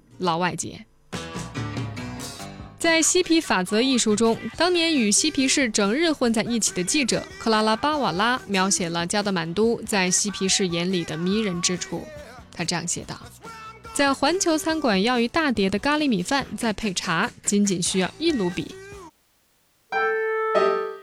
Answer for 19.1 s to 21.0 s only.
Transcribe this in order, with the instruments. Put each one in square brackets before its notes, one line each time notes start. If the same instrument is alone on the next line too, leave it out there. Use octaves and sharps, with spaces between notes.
[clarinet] A4 [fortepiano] G5
[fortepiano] G4 D#5 E5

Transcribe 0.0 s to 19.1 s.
老外节。在《嬉皮法则》一书中，当年与嬉皮士整日混在一起的记者克拉拉巴瓦拉描写了加德满都在嬉皮士眼里的迷人之处。他这样写道：“在环球餐馆要一大碟的咖喱米饭，再配茶，仅仅需要一卢比。